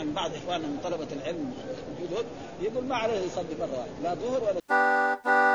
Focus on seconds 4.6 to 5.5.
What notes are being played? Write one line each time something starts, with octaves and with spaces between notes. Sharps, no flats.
B3 D4 G4
B3 D4 G4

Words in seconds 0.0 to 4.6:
من بعض إخواننا من طلبة العلم الجدد يقول ما عليه يصلي مره واحدة لا ظهر ولا